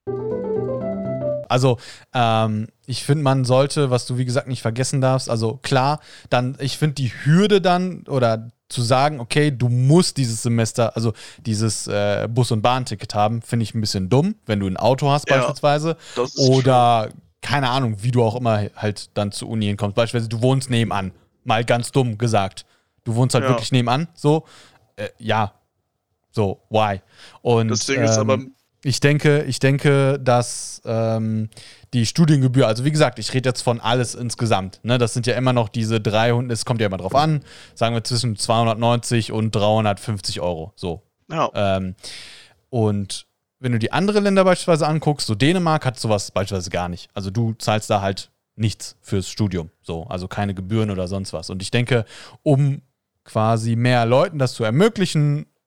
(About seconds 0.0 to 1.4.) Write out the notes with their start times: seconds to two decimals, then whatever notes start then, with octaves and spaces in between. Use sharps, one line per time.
0.07 B2 G4
0.19 A4
0.31 G3 B4
0.44 A4
0.56 B2 G4
0.68 C5
0.80 G3 E5
0.93 E5
1.05 C3 E5
1.21 D5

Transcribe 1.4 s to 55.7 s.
Also, ähm, ich finde, man sollte, was du wie gesagt nicht vergessen darfst, also klar, dann, ich finde die Hürde dann oder zu sagen, okay, du musst dieses Semester, also dieses äh, Bus- und Bahnticket haben, finde ich ein bisschen dumm, wenn du ein Auto hast Ja, beispielsweise. Ist Oder keine Ahnung, wie du auch immer halt dann zu Uni hinkommst. Beispielsweise, du wohnst nebenan. Mal ganz dumm gesagt. Du wohnst halt Ja. wirklich nebenan. So, äh, ja. So, why? Und Das Ding ist ähm, aber, ich denke, ich denke, dass ähm, die Studiengebühr, also wie gesagt, ich rede jetzt von alles insgesamt. Ne? Das sind ja immer noch diese 300, es kommt ja immer drauf an, sagen wir zwischen 290 und 350 Euro. So. ja, Ähm, und wenn du die anderen Länder beispielsweise anguckst, so Dänemark hat sowas beispielsweise gar nicht. Also du zahlst da halt nichts fürs Studium. So, also keine Gebühren oder sonst was. Und ich denke, um quasi mehr Leuten das zu ermöglichen,